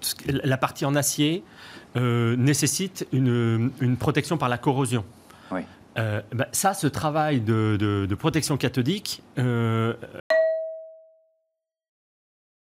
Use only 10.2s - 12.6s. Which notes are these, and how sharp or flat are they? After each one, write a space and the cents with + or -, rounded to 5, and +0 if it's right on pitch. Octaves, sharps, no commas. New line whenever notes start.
E5 -40